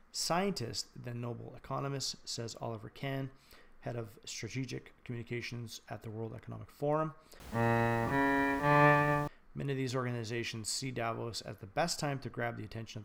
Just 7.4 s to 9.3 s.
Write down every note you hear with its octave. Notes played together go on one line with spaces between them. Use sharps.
A#2
C#3
D3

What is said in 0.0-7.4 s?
scientists than Nobel economists, says Oliver Cann, head of strategic communications at the World Economic Forum.